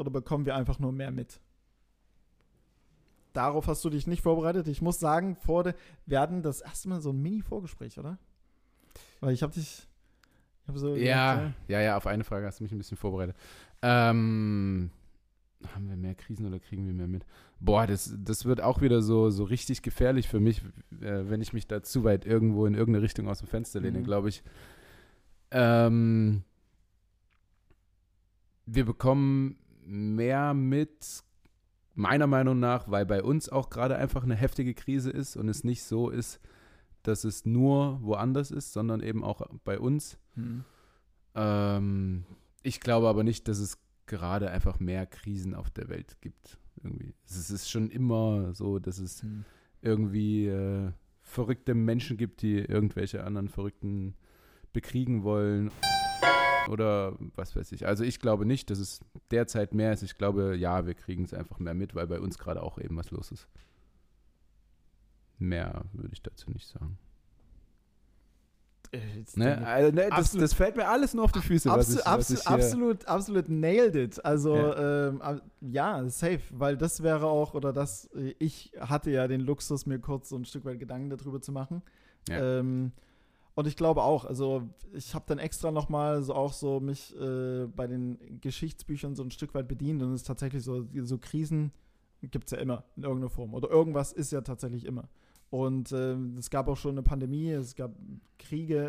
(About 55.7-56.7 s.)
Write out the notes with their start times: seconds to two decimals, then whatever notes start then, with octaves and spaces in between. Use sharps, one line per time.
55.83 G5
56.23 C#5 F5 B5 G#6 C#7